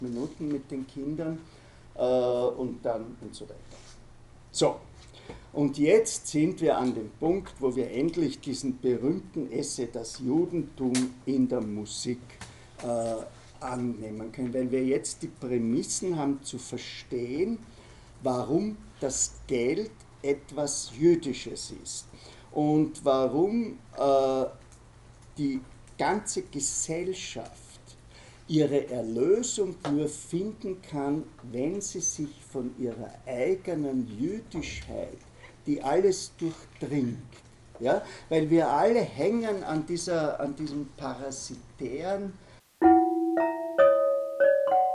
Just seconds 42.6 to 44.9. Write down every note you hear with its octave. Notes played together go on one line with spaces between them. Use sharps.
E4 F4 F#5
E5 A#5
C#5 D#5 D#6
C#5 D5
F#5 C6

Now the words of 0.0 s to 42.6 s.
Minuten mit den Kindern äh, und dann und so weiter. So, und jetzt sind wir an dem Punkt, wo wir endlich diesen berühmten Essay Das Judentum in der Musik äh, annehmen können, weil wir jetzt die Prämissen haben zu verstehen, warum das Geld etwas Jüdisches ist und warum äh, die ganze Gesellschaft ihre Erlösung nur finden kann, wenn sie sich von ihrer eigenen Jüdischkeit, die alles durchdringt, ja, weil wir alle hängen an, dieser, an diesem parasitären